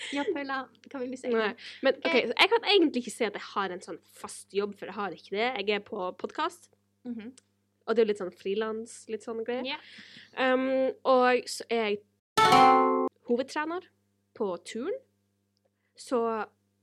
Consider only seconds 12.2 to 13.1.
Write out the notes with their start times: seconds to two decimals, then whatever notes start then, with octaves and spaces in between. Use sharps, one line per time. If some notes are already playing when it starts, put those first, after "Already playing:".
12.37 A4
12.45 F#4
12.52 C4